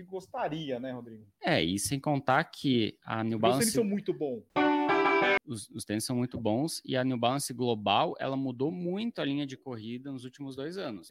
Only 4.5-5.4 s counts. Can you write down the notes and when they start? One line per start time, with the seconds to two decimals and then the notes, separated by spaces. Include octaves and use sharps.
4.56 D4 F#4
4.89 E4 G4
5.05 E4 G4
5.21 G3 B3